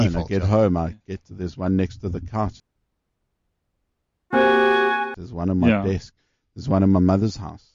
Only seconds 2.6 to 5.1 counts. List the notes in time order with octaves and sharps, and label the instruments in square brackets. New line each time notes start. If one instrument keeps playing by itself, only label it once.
[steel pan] A#3 C4 [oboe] F#4 [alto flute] G4 [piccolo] G#5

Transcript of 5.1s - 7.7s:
There's one on my Yeah. desk. There's one in my mother's house.